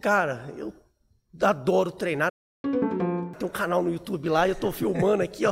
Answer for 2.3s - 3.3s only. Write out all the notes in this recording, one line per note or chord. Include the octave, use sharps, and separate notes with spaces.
C#4
B3
A3
F#3
F3